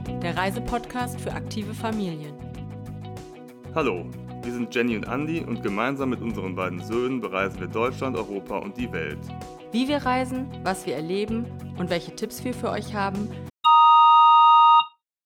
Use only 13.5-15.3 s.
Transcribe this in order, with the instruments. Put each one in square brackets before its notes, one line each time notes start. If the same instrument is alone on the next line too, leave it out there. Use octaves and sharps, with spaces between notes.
[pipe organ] A#5 D#6